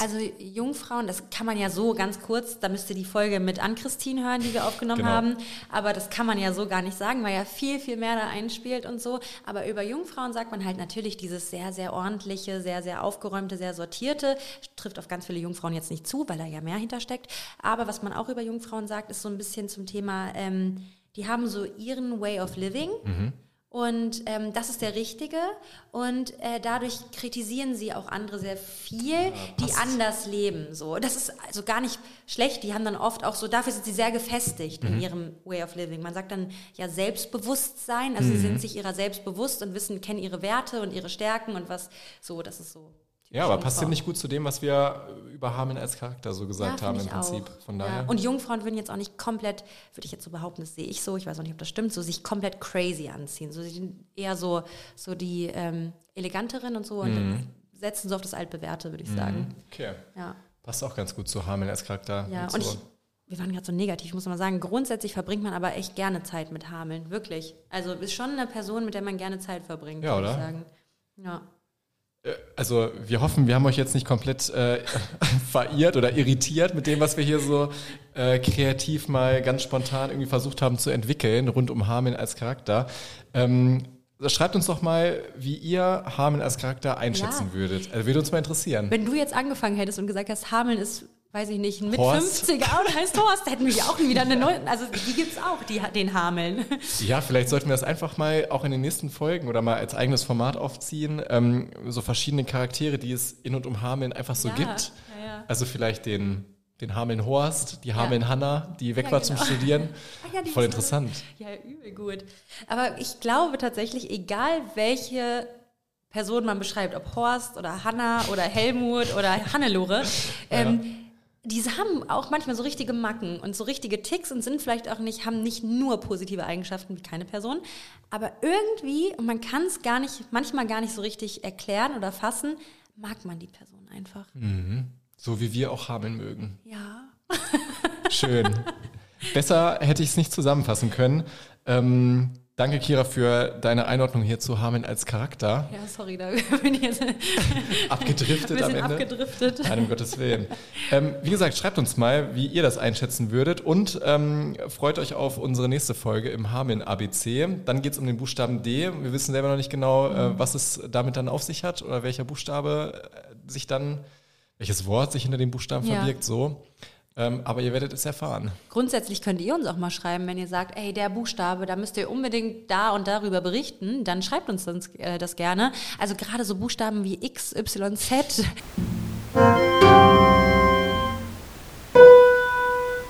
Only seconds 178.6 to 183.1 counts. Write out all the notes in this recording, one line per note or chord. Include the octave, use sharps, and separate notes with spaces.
D1 F3
G#2 E3 A#3 C4
C4 F4 C6
G1 C2 F#2 G4
F#1 D2
B4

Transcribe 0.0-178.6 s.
Also Jungfrauen, das kann man ja so ganz kurz, da müsst ihr die Folge mit Ann-Christine hören, die wir aufgenommen Genau. haben. Aber das kann man ja so gar nicht sagen, weil ja viel, viel mehr da einspielt und so. Aber über Jungfrauen sagt man halt natürlich dieses sehr, sehr ordentliche, sehr, sehr aufgeräumte, sehr sortierte. Trifft auf ganz viele Jungfrauen jetzt nicht zu, weil da ja mehr hintersteckt. Aber was man auch über Jungfrauen sagt, ist so ein bisschen zum Thema, ähm, die haben so ihren Way of living. Und ähm, das ist der richtige. Und äh, dadurch kritisieren sie auch andere sehr viel, die passt. anders leben. So, das ist also gar nicht schlecht. Die haben dann oft auch so, dafür sind sie sehr gefestigt Mhm. in ihrem Way of living. Man sagt dann ja Selbstbewusstsein. Also Mhm. sie sind sich ihrer selbst bewusst und wissen, kennen ihre Werte und ihre Stärken und was. So, das ist so. Ja, aber passt nicht gut zu dem, was wir über Hameln als Charakter so gesagt Ja, haben im Prinzip. auch. Von Ja. daher. Und Jungfrauen würden jetzt auch nicht komplett, würde ich jetzt so behaupten, das sehe ich so, ich weiß auch nicht, ob das stimmt, so sich komplett crazy anziehen. So, sind eher so, so die ähm, eleganteren und so und Mhm. setzen so auf das Altbewährte, würde ich sagen. okay. Ja. Passt auch ganz gut zu Hameln als Charakter. Ja, und so. ich, wir waren gerade so negativ, ich muss mal sagen, grundsätzlich verbringt man aber echt gerne Zeit mit Hameln, wirklich. Also ist schon eine Person, mit der man gerne Zeit verbringt, Ja, würde ich oder? sagen. Ja. Also wir hoffen, wir haben euch jetzt nicht komplett äh, verirrt oder irritiert mit dem, was wir hier so äh, kreativ mal ganz spontan irgendwie versucht haben zu entwickeln, rund um Hameln als Charakter. Ähm, schreibt uns doch mal, wie ihr Hameln als Charakter einschätzen Ja. würdet. Also würde uns mal interessieren. Wenn du jetzt angefangen hättest und gesagt hast, Hameln ist, weiß ich nicht, ein mit Horst. 50er und heißt Horst, hätten wir ja auch wieder eine neue, also die gibt's auch, die, den Hameln. Ja, vielleicht sollten wir das einfach mal auch in den nächsten Folgen oder mal als eigenes Format aufziehen. Ähm, so verschiedene Charaktere, die es in und um Hameln einfach so Ja, gibt. ja, ja. Also vielleicht den, den Hameln Horst, die Hameln Hanna, die weg Ja, war zum genau. Studieren. Ach ja, Voll interessant. Ja, übel gut. Aber ich glaube tatsächlich, egal welche Person man beschreibt, ob Horst oder Hanna oder Helmut oder Hannelore, ähm, diese haben auch manchmal so richtige Macken und so richtige Ticks und sind vielleicht auch nicht, haben nicht nur positive Eigenschaften wie keine Person, aber irgendwie, und man kann es gar nicht, manchmal gar nicht so richtig erklären oder fassen, mag man die Person einfach. So wie wir auch Hameln mögen. Ja. Schön. Besser hätte ich es nicht zusammenfassen können. Ähm, danke, Kira, für deine Einordnung hier zu Hameln als Charakter. Ja, sorry, da bin ich jetzt Abgedriftet am Ende. abgedriftet. Nein, um Gottes Willen. Ähm, wie gesagt, schreibt uns mal, wie ihr das einschätzen würdet und ähm, freut euch auf unsere nächste Folge im Hameln ABC. Dann geht's um den Buchstaben D. Wir wissen selber noch nicht genau, äh, was es damit dann auf sich hat oder welcher Buchstabe äh, sich dann, welches Wort sich hinter dem Buchstaben Ja. verbirgt, so. Ähm, aber ihr werdet es erfahren. Grundsätzlich könnt ihr uns auch mal schreiben, wenn ihr sagt, ey, der Buchstabe, da müsst ihr unbedingt da und darüber berichten, dann schreibt uns das, äh, das gerne. Also gerade so Buchstaben wie X, Y, Z,